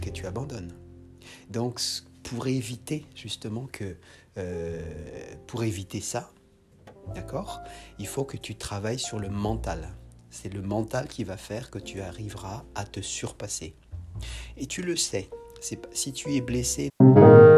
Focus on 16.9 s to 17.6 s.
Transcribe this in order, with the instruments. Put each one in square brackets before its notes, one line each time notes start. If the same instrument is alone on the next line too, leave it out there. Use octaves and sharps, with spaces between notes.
[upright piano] C3
[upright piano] G#2 [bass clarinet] C#3
[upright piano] A#2 [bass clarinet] D#3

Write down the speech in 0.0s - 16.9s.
que tu abandonnes. Donc pour éviter justement que euh, pour éviter ça, d'accord, il faut que tu travailles sur le mental. C'est le mental qui va faire que tu arriveras à te surpasser. Et tu le sais. Si tu es blessé,